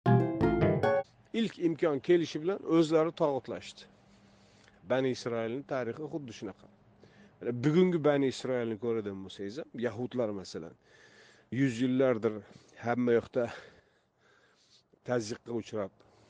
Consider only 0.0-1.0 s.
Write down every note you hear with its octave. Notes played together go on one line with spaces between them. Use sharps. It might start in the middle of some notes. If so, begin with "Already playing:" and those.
B2 E3 G3 F4 G4 G#5
E4 C5
A1 F4 A4 A#5
G2 D#3 E3
G#4 C#5 F#5 G5 A5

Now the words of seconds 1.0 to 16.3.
ilk imkon kelishi bilan o'zlari tog'utlashdi. Bani isroilni tarixi xuddi shunaqa. Bugungi bani isroilni ko'radigan bo'lsangiz ham yahudlar masalan yuz yillardir hamma yoqda tazyiqqa uchrab